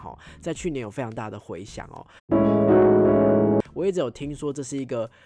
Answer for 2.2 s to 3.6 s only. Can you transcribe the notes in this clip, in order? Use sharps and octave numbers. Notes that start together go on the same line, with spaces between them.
A2 E3 G#3 C#4 E4
D#4 F#4
C#4 E4